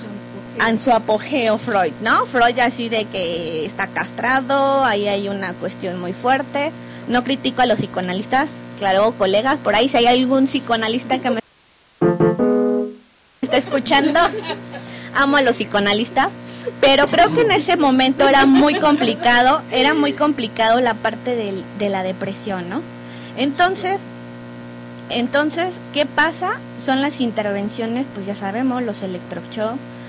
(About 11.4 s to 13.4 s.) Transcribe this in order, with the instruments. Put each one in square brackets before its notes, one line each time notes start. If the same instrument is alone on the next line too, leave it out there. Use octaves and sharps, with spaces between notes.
[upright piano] F3 A3
F3 A3
G#3 B3